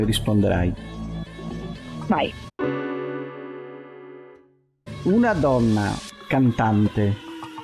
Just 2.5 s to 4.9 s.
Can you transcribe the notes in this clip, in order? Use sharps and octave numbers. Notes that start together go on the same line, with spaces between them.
C#3 B3 D4 F#4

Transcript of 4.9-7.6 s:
Una donna cantante,